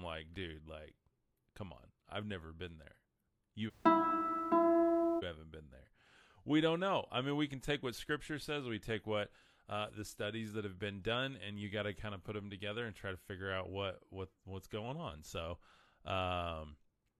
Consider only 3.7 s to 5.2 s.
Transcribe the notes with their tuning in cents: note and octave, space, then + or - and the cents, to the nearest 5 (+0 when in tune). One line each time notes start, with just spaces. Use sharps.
E4 -5
E4 +35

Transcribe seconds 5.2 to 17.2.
haven't been there. We don't know. I mean, we can take what Scripture says. We take what uh, the studies that have been done, and you got to kind of put them together and try to figure out what what what's going on. So, um,